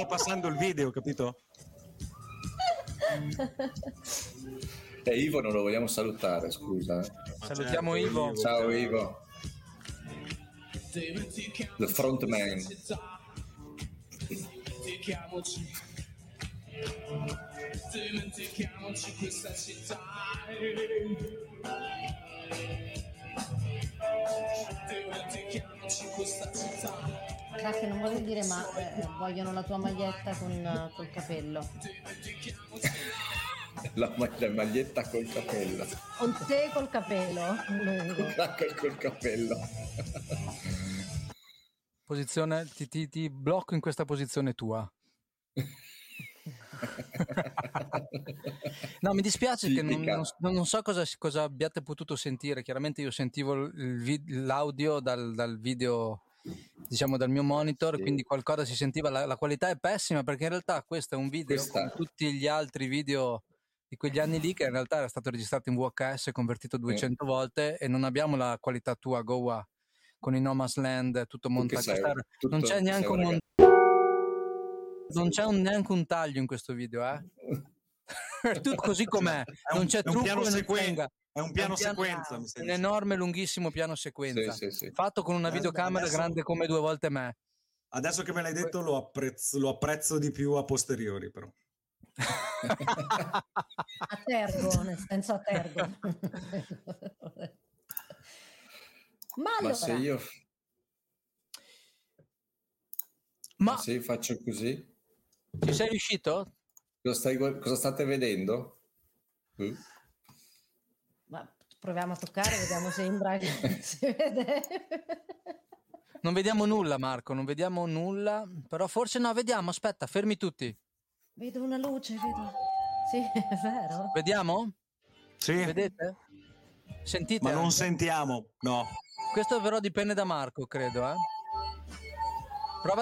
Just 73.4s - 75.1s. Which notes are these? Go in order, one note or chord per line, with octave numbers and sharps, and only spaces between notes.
F#4 G4 A#4 F#5